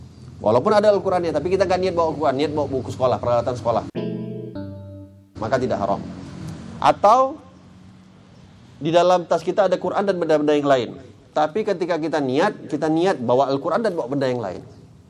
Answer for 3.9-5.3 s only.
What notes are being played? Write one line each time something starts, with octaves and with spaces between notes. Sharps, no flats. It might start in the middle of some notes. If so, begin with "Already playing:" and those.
B2 F3 G#3 A3 E4
G2 D4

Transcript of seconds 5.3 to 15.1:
maka tidak haram. Atau di dalam tas kita ada Quran dan benda-benda yang lain. Tapi ketika kita niat, kita niat bawa Al-Quran dan bawa benda yang lain.